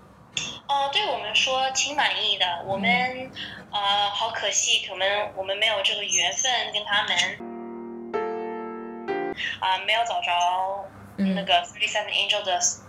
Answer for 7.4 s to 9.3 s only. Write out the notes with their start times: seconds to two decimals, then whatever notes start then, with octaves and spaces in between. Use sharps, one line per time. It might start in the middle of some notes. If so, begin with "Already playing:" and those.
Already playing: A#2 G3 A#3
8.14 A#2 G3 A#3 A4
9.08 D3 F3 A#3 G4